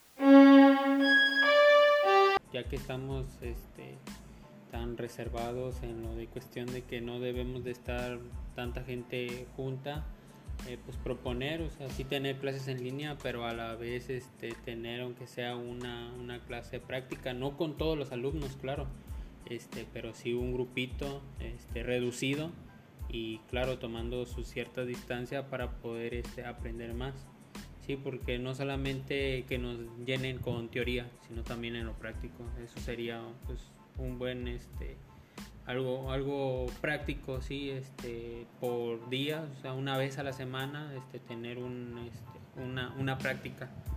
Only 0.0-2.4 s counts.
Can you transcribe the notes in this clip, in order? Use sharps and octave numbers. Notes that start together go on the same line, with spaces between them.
C#4
G#6
D5
G4